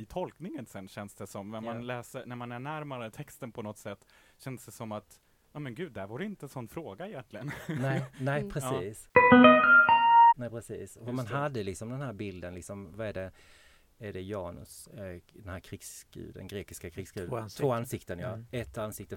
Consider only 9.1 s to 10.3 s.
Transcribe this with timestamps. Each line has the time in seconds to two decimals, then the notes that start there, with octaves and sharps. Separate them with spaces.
9.16 B4
9.32 B3
9.44 D#5
9.64 F6
9.89 A#5